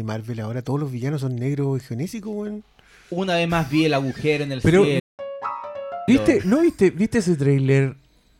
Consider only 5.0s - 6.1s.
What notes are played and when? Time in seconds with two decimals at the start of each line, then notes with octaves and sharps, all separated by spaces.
5.19 C#5
5.42 G#5 A#5 B5 C#6 D#6 E6
5.64 D5
5.75 C#5
5.92 F5